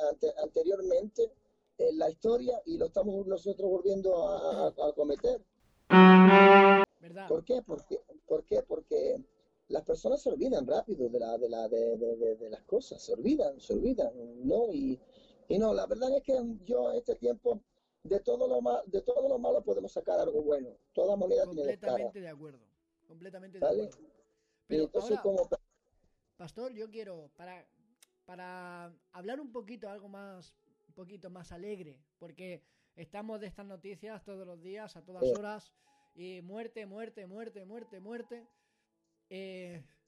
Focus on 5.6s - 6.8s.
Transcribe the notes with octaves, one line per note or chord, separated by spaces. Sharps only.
F#3
G3